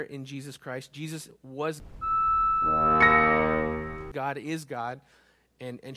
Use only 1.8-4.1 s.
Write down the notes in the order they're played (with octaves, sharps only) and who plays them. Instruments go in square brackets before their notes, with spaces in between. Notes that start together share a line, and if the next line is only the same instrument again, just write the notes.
[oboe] E6
[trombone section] D#2
[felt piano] A#6 C#7